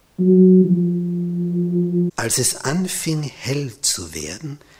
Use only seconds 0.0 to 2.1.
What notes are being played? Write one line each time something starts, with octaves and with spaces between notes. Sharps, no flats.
F#3
F3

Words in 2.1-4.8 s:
Als es anfing hell zu werden,